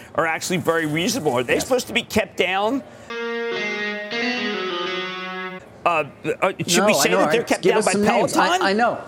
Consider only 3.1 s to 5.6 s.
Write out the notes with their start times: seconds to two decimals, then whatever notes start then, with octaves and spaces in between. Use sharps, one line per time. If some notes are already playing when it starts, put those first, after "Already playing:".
Already playing: A#3
3.52 F#3
3.56 G#3
4.12 A#3
4.21 B3
4.37 G#3
4.54 F#3
4.70 F3
4.87 F#3